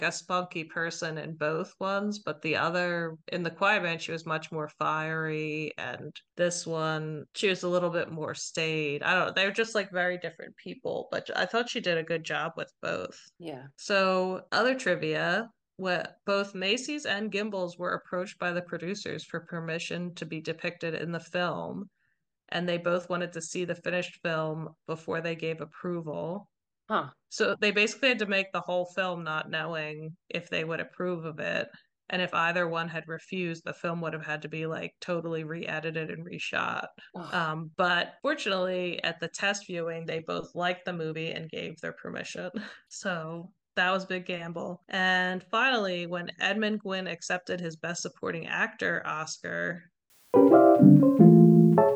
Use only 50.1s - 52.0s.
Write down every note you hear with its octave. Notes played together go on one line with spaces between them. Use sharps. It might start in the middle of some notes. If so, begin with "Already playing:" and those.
C#4 G4 A#4 B4
E4 G4 C5 D5 E5 F5
D3 D#3 G3 B3 C4 D4
C#4 C5
E3 G#3 A3 F4
G#4 C#5 E5 A5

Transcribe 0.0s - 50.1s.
a spunky person in both ones, but the other in The Quiet Man she was much more fiery and this one she was a little bit more staid. I don't know, they were just like very different people, but I thought she did a good job with both. Yeah. So, other trivia, what both Macy's and Gimbels were approached by the producers for permission to be depicted in the film, and they both wanted to see the finished film before they gave approval. Huh. So they basically had to make the whole film not knowing if they would approve of it. And if either one had refused, the film would have had to be like totally re-edited and reshot. Oh, Um, but fortunately, at the test viewing, they both liked the movie and gave their permission. So that was a big gamble. And finally, when Edmund Gwenn accepted his Best Supporting Actor Oscar